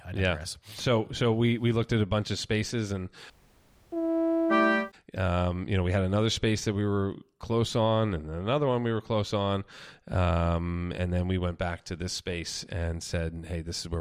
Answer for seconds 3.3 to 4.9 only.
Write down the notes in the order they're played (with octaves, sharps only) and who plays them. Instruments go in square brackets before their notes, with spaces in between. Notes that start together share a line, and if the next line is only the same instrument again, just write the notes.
[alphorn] E4
[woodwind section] G3 A3 G4